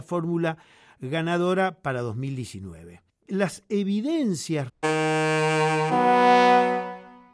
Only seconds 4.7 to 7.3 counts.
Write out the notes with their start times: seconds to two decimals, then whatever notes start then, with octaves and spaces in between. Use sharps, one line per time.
4.84 D#3
5.92 F#3 B3